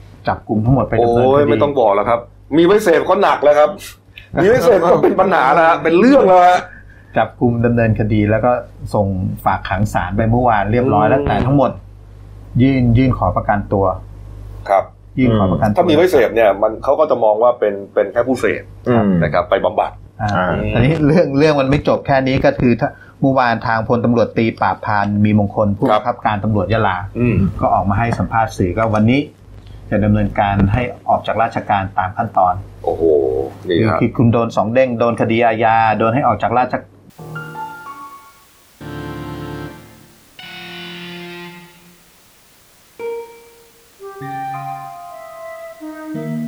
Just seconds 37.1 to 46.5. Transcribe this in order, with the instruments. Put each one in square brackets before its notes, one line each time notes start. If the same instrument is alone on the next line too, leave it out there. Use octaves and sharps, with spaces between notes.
[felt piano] D#1
F6
A5
C#6
[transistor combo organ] D2 A2 D3 D#3 F3 C4
[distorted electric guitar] F3 F#5
[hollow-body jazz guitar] A#4
[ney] G4
[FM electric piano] C#3 A6 A#6 [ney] G5
[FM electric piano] F5 C6 D#6
[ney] E5
D#4
[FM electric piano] D#3 A#3 [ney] E5